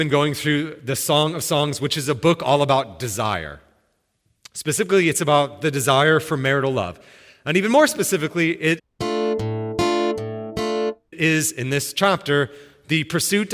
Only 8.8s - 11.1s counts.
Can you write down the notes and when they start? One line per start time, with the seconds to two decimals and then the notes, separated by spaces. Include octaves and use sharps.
9.01 A3 D4 F4
9.39 A2
9.79 A3 D4 F4
10.18 A2
10.57 A3 D4 F4